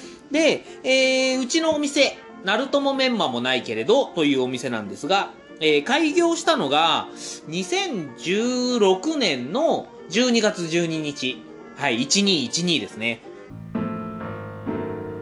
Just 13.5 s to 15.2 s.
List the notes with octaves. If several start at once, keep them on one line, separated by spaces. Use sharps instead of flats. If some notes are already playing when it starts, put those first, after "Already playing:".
Already playing: A1
A2 F3 A3
G#1
F#2 D#3 F#3 A3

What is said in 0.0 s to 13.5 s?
で、えー、うちのお店、ナルトもメンマもないけれど、というお店なんですが、えー、開業したのが、2016年の12月12日。はい、1212ですね。